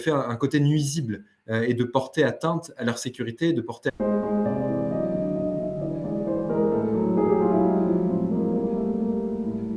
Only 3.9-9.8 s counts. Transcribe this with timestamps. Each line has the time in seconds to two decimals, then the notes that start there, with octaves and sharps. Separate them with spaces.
4.00 G#3 C5
4.23 G#3
4.45 C3 D5
4.68 E3
4.91 F#3 D#5
5.13 D3
5.36 D3 D#5
5.59 D3 E5
5.81 E3 D5
6.04 G#3 D5
6.27 E3 C5
6.49 G#3 A#4
6.72 A2 A4
6.94 F#3
7.17 F#3 G#4
7.29 G4
7.40 F#3 F4
7.51 E4
7.63 G#3
7.85 F3
8.08 A2 C4
8.30 G#3 A#3
8.53 G3 A#3
8.76 G3 A3
8.99 G3 A#3
9.21 G3
9.44 A2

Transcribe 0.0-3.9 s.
faire un côté nuisible et de porter atteinte à leur sécurité, de porter